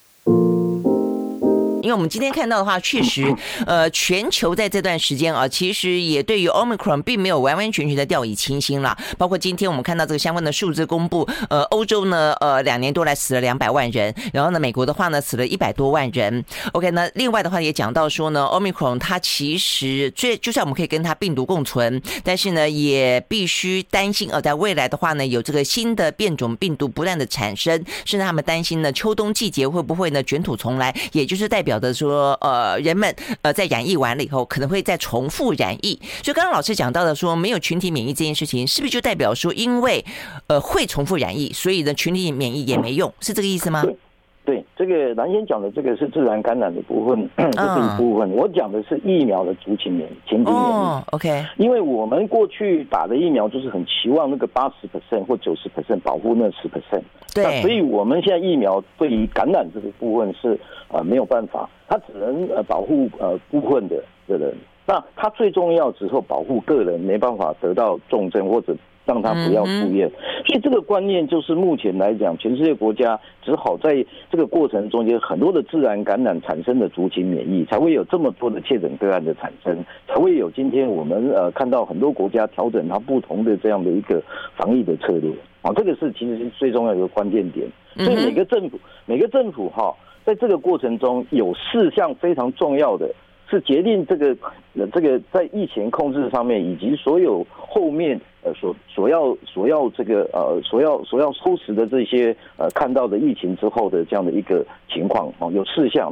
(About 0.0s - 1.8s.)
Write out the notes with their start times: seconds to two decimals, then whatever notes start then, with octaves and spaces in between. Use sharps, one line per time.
0.26 A#2 F3 A#3 F4 A4
0.84 A3 C4 D#4 G4 A#4
1.41 A3 C4 D#4 G4 A#4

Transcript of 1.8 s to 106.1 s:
因为我们今天看到的话，确实，呃，全球在这段时间啊，其实也对于 Omicron 并没有完完全全的掉以轻心了。包括今天我们看到这个相关的数字公布，呃，欧洲呢，呃，两年多来死了两百万人，然后呢，美国的话呢，死了一百多万人。OK，那另外的。的话也讲到说呢，Omicron 它其实最就算我们可以跟它病毒共存，但是呢，也必须担心，呃在未来的话呢，有这个新的变种病毒不断的产生，甚至他们担心呢，秋冬季节会不会呢卷土重来，也就是代表的说，呃，人们呃在染疫完了以后，可能会再重复染疫。所以刚刚老师讲到的说，没有群体免疫这件事情，是不是就代表说，因为呃会重复染疫，所以呢群体免疫也没用，是这个意思吗？对，这个蓝先讲的这个是自然感染的部分， 这是一部分。我讲的是疫苗的族群免疫、群体免疫。哦，OK。因为我们过去打的疫苗就是很期望那个八十 percent 或九十 percent 保护那十 percent。对。那所以我们现在疫苗对于感染这个部分是呃没有办法，它只能呃保护呃部分的的人。那它最重要之后保护个人没办法得到重症或者。让他不要住院，所以这个观念就是目前来讲，全世界国家只好在这个过程中间，很多的自然感染产生的族群免疫，才会有这么多的确诊个案的产生，才会有今天我们呃看到很多国家调整它不同的这样的一个防疫的策略啊，这个是其实是最重要的一个关键点。所以每个政府每个政府哈，在这个过程中有四项非常重要的。是决定这个呃，这个在疫情控制上面，以及所有后面呃所所要所要这个呃所要所要收拾的这些呃看到的疫情之后的这样的一个情况哦，有四项。